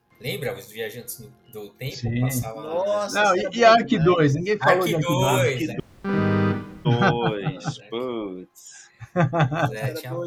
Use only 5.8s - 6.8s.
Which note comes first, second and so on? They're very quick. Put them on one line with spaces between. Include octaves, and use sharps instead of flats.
G3 B3 D#3 G#2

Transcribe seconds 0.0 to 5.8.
Lembra os viajantes do tempo? Sim. Passava Nossa, não, e, e Ark 2? Ninguém falou Ark de Ark 2.